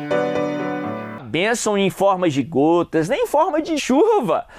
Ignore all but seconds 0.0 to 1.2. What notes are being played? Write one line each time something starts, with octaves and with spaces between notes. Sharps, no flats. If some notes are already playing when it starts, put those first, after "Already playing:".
Already playing: D3
F#3 B3 B4 D5
D3 B4 D5
F#3 B3
A2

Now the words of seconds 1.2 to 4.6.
bênção em forma de gotas, nem em forma de chuva,